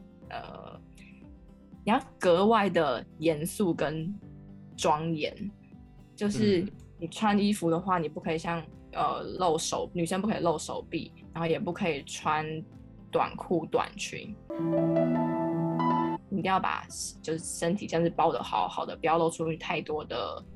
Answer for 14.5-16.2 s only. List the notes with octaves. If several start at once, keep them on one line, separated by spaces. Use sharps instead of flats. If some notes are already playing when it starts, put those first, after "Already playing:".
Already playing: E4 D5
E3
D5
E3 E5
B3 E5
E4 A5
E3
E3
B3
B5
E4 A5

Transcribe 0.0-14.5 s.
呃，你要格外的严肃跟庄严，就是你穿衣服的话，你不可以像呃露手，女生不可以露手臂，然后也不可以穿短裤短裙。